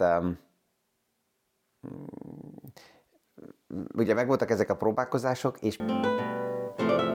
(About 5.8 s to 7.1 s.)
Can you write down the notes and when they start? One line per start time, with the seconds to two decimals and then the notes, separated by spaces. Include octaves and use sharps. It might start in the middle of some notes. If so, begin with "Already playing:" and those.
Already playing: G2 F3 A3
5.89 C4
6.04 B4
6.18 B2 G3
6.78 E2 C3 F3 A3 C5
6.89 D5
6.99 E5